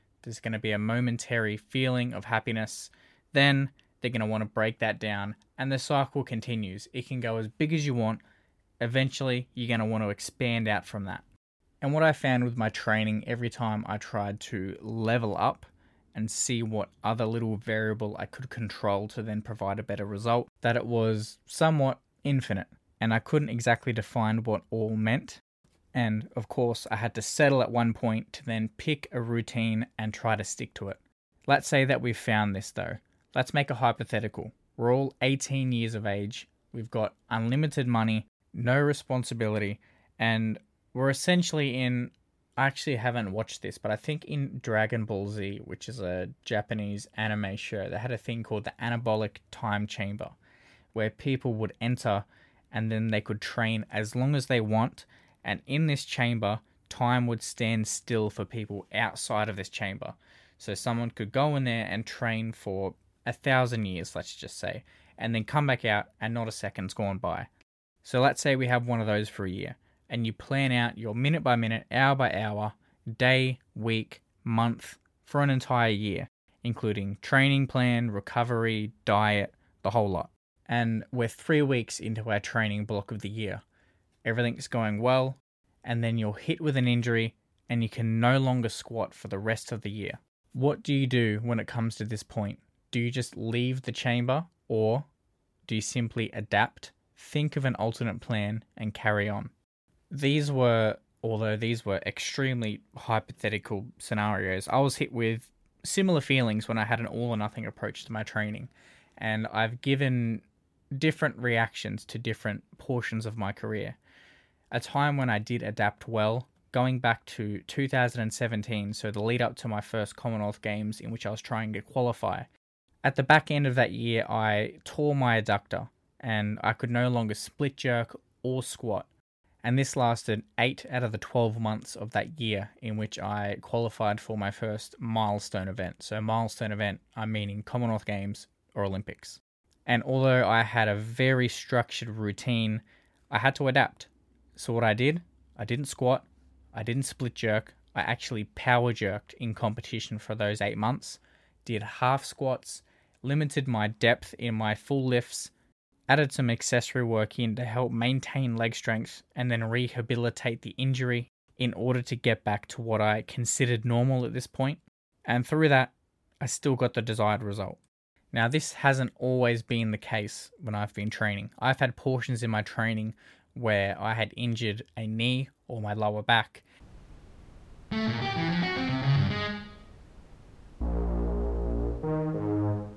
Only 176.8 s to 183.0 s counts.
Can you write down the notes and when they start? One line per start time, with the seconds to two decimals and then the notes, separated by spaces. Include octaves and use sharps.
177.92 A3
178.08 A#2
178.22 G4
178.37 E3
178.50 F3
178.63 F#4
178.76 C4
178.89 C3
179.03 C#3
179.17 G2
179.30 G#3
180.80 A#1
182.03 D#3
182.34 G#2